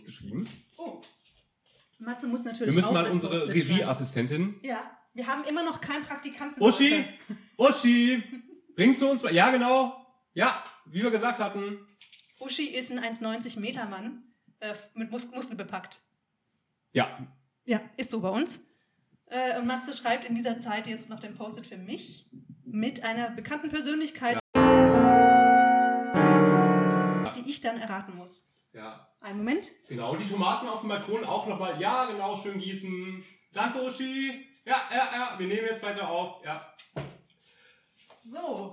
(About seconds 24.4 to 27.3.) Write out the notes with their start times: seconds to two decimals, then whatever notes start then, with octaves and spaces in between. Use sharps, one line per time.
24.55 A#1 D#2 C4 A4
24.94 A#3 C4 F#4 A#4 F#5
26.14 D3 D#3 F#3 G3 C4 C#4
26.51 E3 F3 F#4